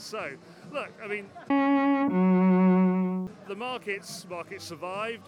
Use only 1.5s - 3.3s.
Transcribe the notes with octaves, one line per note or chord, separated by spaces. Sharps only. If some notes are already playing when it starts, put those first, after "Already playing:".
Already playing: C#4
F#3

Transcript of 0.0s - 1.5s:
So, look, I mean,